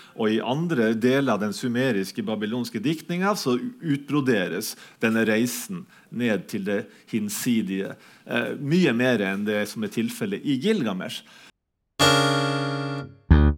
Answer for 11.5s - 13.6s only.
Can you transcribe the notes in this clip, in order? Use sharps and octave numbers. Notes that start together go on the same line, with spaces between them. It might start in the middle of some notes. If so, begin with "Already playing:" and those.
C#3 D4 A#4
D2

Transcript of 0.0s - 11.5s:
Og i andre deler av den sumeriske babylonske diktninga så utbroderes denne reisen ned til det hinsidige. Eh, mye mer enn det som er tilfellet i Gilgamesh.